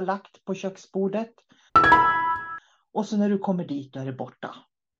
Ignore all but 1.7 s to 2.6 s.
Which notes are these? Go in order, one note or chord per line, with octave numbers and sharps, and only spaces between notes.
E6
G#6
B5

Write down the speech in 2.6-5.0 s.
och så när du kommer dit då är det borta.